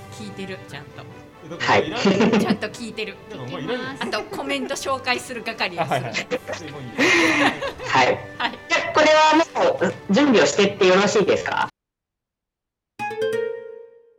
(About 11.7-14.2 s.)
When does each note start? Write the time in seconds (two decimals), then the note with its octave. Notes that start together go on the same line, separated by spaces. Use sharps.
12.99 G#4
13.10 A4
13.22 C5
13.33 A#4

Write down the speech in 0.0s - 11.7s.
聞いてるちゃんと。はい。ちゃんと聞いてる。あとコメント紹介する係です。あはいはい。じゃあこれはもう、準備をしてってよろしいですか？